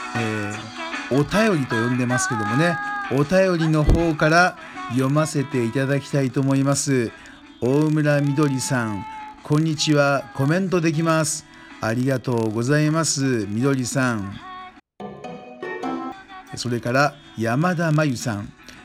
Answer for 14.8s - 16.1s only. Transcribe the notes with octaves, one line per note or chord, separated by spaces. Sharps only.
C#2
B3 D#5
F#4 A4 A#4
C4 E4 F#4 E5